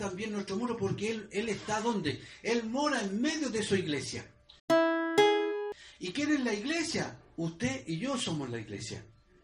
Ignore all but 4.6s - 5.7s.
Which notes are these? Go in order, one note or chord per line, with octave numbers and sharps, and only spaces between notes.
E4
G#4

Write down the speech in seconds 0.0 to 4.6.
también nuestro muro porque Él, él está donde? Él mora en medio de su iglesia.